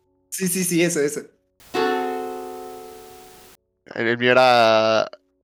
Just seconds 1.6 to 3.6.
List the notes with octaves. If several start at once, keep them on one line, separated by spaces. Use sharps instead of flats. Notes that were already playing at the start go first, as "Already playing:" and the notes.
C4 F#4 G#4 A4